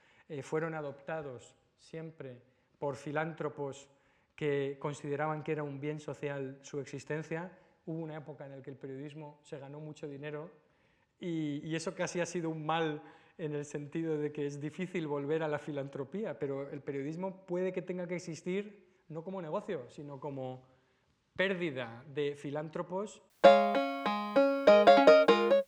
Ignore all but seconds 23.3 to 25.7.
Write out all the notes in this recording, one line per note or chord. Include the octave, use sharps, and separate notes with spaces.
G#3 C#5 F5
C#4
G#3
C#4
G#3 A#4 D#5
C#5 F5
C#4
A#4 D#5
G#3 F4 A#4
C#5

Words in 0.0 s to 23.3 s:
eh, fueron adoptados siempre por filántropos que consideraban que era un bien social su existencia. Hubo una época en la que el periodismo se ganó mucho dinero y eso casi ha sido un mal en el sentido de que es difícil volver a la filantropía, pero el periodismo puede que tenga que existir no como negocio, sino como pérdida de filántropos,